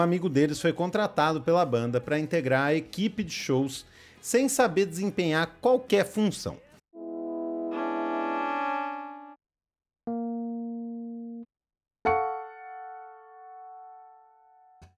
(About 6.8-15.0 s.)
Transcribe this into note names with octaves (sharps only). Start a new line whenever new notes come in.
G#3 B3 E4
C#4 D4
A#3
A4 F5 F#5 C#6 C#7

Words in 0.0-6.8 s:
amigo deles foi contratado pela banda para integrar a equipe de shows sem saber desempenhar qualquer função,